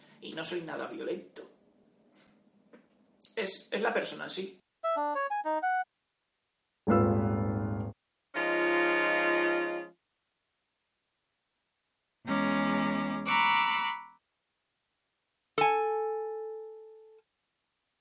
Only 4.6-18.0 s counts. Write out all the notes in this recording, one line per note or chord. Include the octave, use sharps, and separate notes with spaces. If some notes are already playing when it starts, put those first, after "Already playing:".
E5
D4
C#5
G#5
D#4
F#5
D#1 G#1 G#2 F4 B4 E6
F3 G#3 C#4 D#4 F4
E2 G#3 C#4 A#5 D6
A#5 B5 C#6 D6 E6 F#6
A4 G#5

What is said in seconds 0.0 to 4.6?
y no soy nada violento. Es, es la persona, sí.